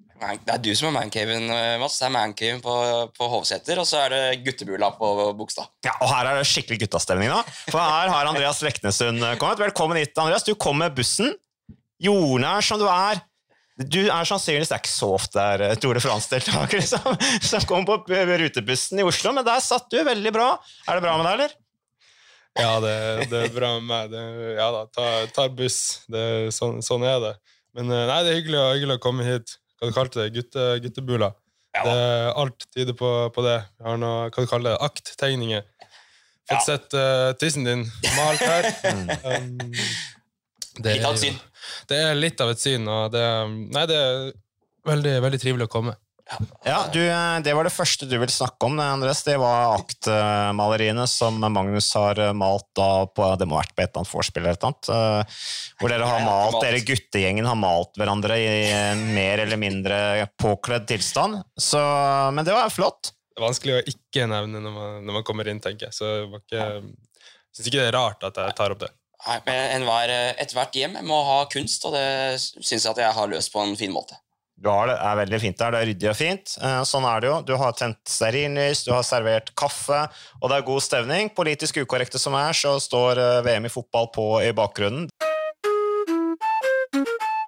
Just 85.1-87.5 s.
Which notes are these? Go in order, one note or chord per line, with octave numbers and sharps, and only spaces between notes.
D#5
G#4
E4
A5
C5
C#4
A#4
A5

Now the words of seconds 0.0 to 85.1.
Man- Det er du som er mancaven, eh, Mats. Det er mancaven på, på Hovseter, og så er det guttebula på Bogstad. Ja, og her er det skikkelig guttastemning nå. For her har Andreas Leknesund kommet. Velkommen hit, Andreas. Du kom med bussen. Jordnær som du er. Du er sannsynligvis det er ikke så ofte det er Frans-deltaker liksom, som, som kommer på rutebussen i Oslo, men der satt du veldig bra. Er det bra med deg, eller? Ja, det, det er bra med meg. Det, ja da, tar, tar buss. Det, sånn, sånn er det. Men eh, nei, det er hyggelig, hyggelig å komme hit. Hva du kalte det? Gutte, guttebula. Ja. Det, alt tyder på, på det. Jeg har noe, hva du kaller det? Akttegninger. Fått Ja. sett uh, tissen din malt her. Um, det, Litt av et syn. det er litt av et syn, og det, nei, det er veldig, veldig trivelig å komme. Ja, du, eh, Det var det første du ville snakke om, Andres. Det var aktmaleriene som Magnus har eh, malt da på Det må ha vært på et eller annet vorspiel eller et eller annet. eh, Hvor dere har malt, dere guttegjengen har malt hverandre i mer eller mindre påkledd tilstand. Så, men det var flott. Det er vanskelig å ikke nevne når man, når man kommer inn, tenker jeg. Så jeg syns ikke det er rart at jeg tar opp det. Nei, men Ethvert hjem må ha kunst, og det syns jeg at jeg har løst på en fin måte. Du har det, er veldig fint der, det er ryddig og fint. Eh, Sånn er det jo. Du har tent stearinlys, du har servert kaffe, og det er god stevning. Politisk ukorrekte som er, så står eh, VM i fotball på i bakgrunnen.